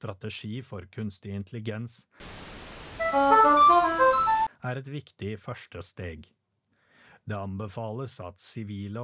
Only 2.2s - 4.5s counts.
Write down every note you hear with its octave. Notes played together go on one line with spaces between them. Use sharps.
E5
C#4
A4
D4
D6
F4
E4
C5
E6
A5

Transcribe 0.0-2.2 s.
strategi for kunstig intelligens